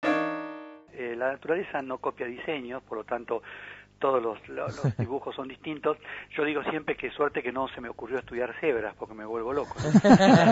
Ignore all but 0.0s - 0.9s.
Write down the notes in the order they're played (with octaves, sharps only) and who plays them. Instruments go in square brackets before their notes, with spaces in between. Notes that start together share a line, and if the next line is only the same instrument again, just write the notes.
[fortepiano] D4 D#4 A#4 C#5 F5